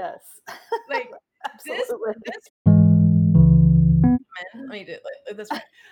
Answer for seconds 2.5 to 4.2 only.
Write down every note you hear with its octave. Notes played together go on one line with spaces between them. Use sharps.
G#2 E3 G#3
C#2 C#3 E3
B3